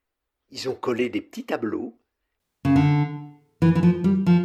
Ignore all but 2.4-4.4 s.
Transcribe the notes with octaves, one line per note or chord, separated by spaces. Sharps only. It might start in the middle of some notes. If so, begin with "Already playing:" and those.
C#3
D3
E3
E3
F3
G3
F3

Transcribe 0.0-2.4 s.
ils ont collé des petits tableaux,